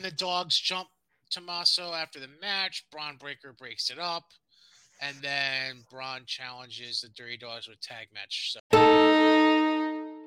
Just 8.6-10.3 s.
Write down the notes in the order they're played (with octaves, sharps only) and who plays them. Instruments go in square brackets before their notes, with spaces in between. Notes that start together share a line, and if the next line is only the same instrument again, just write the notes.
[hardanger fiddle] D#4 [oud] A4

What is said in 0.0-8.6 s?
the dogs jump Tommaso after the match. Bron Breakker breaks it up. And then Bron challenges the Dirty Dawgs with tag match. So,